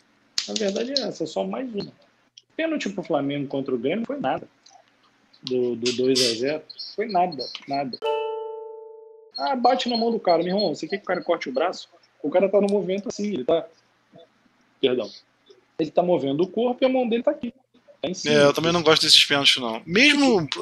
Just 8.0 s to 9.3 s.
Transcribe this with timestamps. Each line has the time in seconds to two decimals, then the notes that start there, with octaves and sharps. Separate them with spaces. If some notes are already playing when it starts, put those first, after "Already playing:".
8.02 A4 A#4 D5 A5 E7 F#7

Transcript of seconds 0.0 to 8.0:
A verdade é essa, é só mais uma. Pênalti pro Flamengo contra o Grêmio foi nada. Do, do 2 a 0 Foi nada, nada.